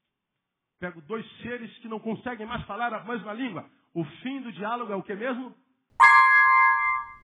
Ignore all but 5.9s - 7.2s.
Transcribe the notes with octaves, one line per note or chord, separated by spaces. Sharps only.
A#5 C6 D6 G#6 C7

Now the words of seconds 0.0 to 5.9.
Pego dois seres que não conseguem mais falar a mesma língua. O fim do diálogo é o que mesmo?